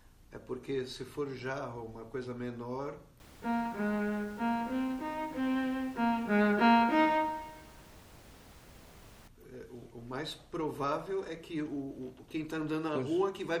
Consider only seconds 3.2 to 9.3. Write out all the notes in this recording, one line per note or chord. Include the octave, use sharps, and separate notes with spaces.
A#3
G#3
A#3
C4
D#4
C4
A#3
G#3
A#3
D#4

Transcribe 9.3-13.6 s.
é, o, mais provável é que o, o- quem está andando na rua que vai